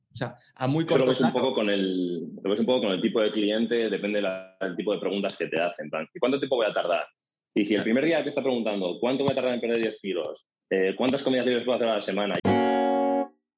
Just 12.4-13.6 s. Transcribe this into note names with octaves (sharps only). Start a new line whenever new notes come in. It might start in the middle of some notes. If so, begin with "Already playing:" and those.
A#3 C#4 F#4